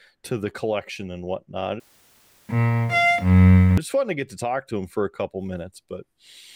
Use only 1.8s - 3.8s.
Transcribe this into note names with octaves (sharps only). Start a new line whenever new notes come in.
A#2
F5
F#2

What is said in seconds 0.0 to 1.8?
to the collection and whatnot.